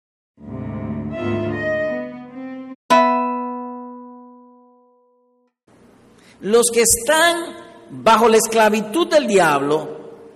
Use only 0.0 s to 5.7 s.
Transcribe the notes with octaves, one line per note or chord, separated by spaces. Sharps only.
D2 G#2 C3
D2 G#2 D#3 B3 F4 E5
D3 D#5
B3
C4
B3 E5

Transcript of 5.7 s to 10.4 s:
Los que están bajo la esclavitud del diablo